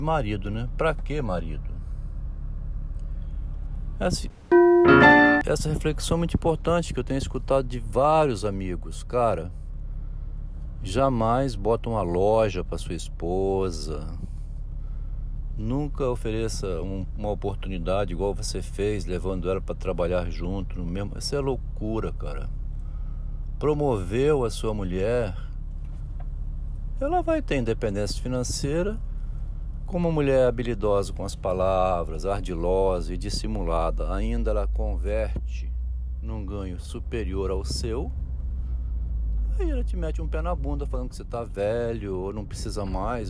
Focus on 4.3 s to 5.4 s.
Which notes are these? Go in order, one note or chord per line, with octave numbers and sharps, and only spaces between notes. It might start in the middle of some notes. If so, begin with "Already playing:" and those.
F4
E1 C#3
A#1 D4 F#5 A5 A6